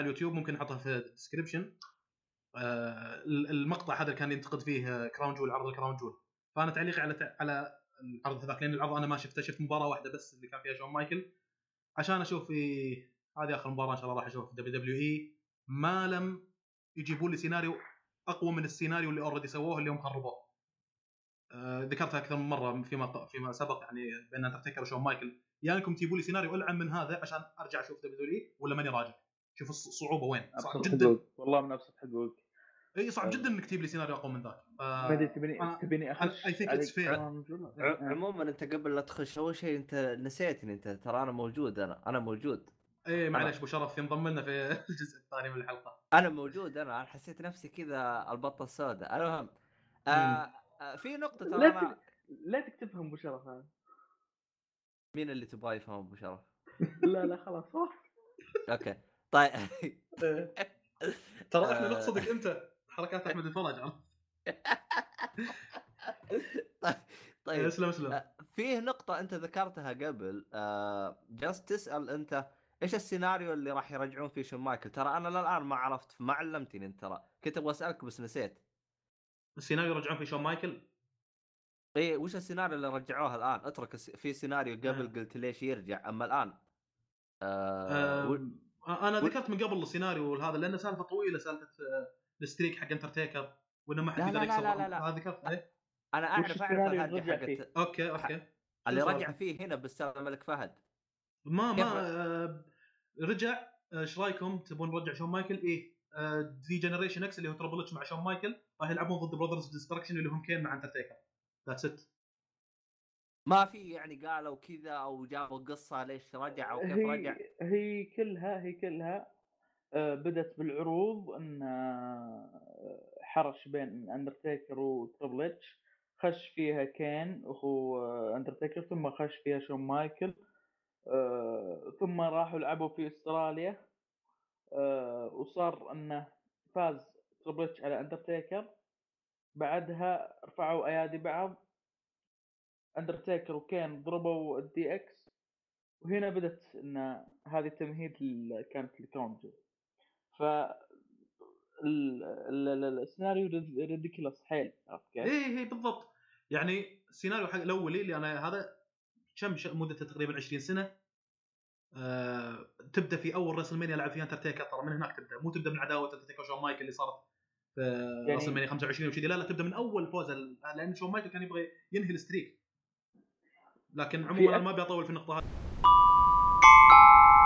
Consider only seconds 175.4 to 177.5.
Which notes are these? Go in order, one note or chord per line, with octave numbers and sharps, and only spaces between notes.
B5 D6
A5 C6 D6 C7 C#7
G#5 E6